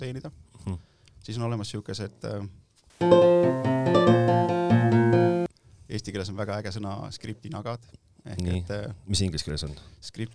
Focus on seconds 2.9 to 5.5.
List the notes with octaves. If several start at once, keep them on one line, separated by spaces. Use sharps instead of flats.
F3
C5
F3
C3
C3
F3
D5
A#2 C5
F3
F3
A#2
A#2
F3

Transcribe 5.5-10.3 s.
eesti keeles on väga äge sõna skriptinagad. nii, äh, mis inglise keeles on? Script